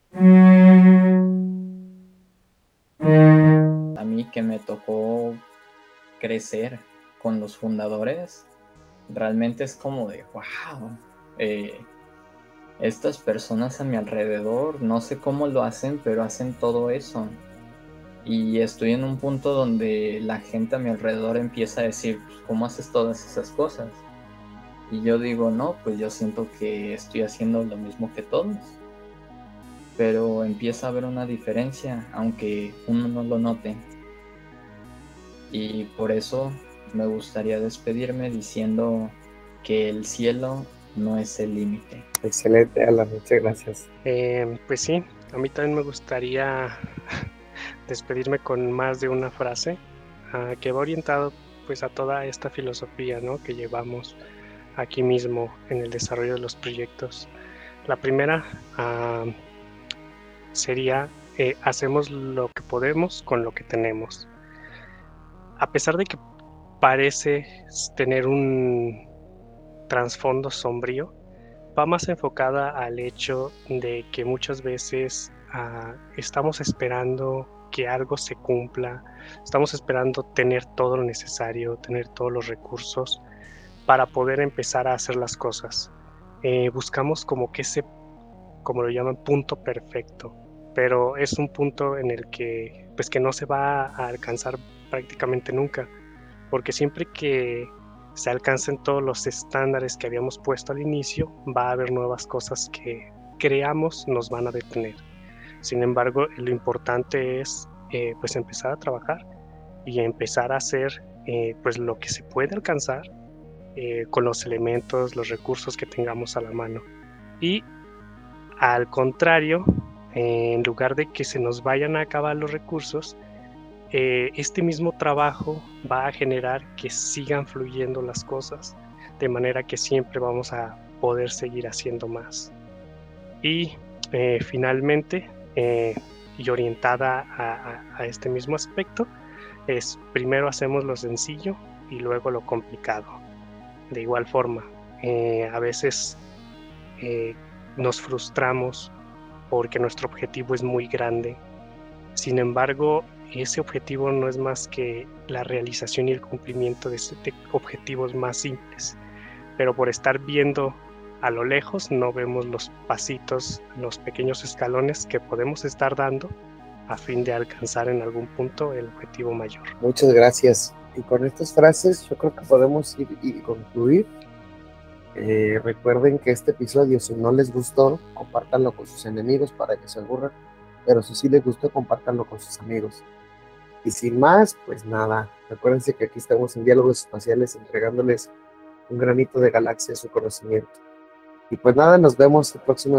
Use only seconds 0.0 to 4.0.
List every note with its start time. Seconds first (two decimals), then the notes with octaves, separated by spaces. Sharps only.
0.17 F#3
3.04 D#3